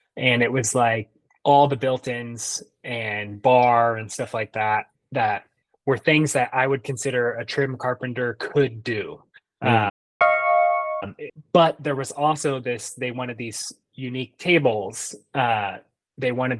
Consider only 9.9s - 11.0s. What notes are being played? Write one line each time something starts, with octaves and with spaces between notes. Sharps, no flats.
D#5 F5 C#6